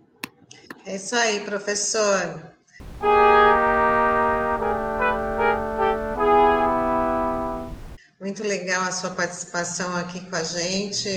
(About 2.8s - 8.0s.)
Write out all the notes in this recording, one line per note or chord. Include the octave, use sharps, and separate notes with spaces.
A#3 D#4 G4 G#4
A3 D4 G4 G#4 A#4
A4 B4
G#4 A#4
G4 A4
B3 E4 G4 G#4